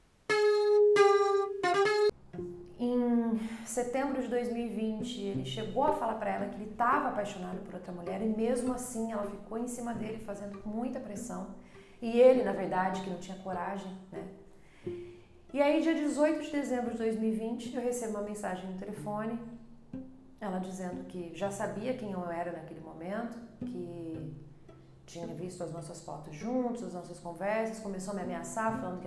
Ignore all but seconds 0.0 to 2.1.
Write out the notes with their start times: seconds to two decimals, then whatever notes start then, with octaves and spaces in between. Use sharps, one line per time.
0.30 G#4
0.96 G4
1.63 F4
1.74 G4
1.85 G#4